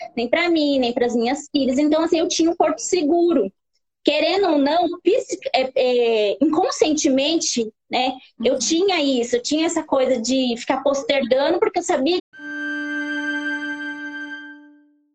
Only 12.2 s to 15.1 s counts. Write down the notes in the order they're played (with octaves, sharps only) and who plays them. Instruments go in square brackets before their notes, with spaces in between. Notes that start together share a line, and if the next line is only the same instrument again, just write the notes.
[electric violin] D4 G6